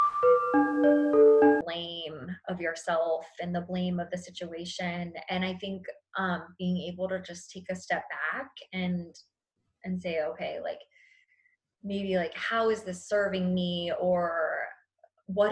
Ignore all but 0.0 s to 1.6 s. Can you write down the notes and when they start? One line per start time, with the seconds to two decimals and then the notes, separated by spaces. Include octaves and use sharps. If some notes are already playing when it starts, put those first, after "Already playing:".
Already playing: D6
0.23 B4
0.54 D4
0.84 D5
1.13 A4
1.42 D4